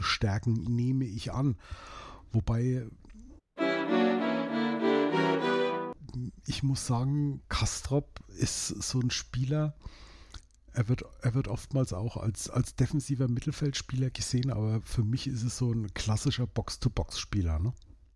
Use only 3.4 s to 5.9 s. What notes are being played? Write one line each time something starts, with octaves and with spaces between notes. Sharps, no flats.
E3 G3 C#4 E4
F#3 A#3 C#4 D4 F#4
E3 A#3 C#4 E4
D3 A#3 D4 E4
D3 A#3 D4 E4 G4
E3 G3 C#4 F#4 A#4
E3 G3 B3 G4 B4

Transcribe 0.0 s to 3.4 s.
stärken, nehme ich an. Wobei